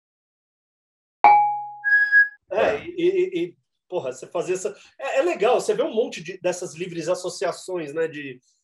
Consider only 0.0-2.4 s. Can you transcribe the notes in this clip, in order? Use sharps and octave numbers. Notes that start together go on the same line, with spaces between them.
G#5
G#6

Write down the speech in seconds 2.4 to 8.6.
É, é. E, e, porra, você fazer essa. É, é, legal, você vê um monte de, dessas livres associações, né, de,